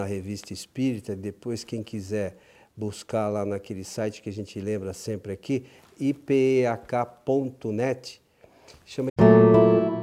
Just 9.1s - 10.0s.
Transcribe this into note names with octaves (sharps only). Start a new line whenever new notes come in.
A#2 F#3 A3
E4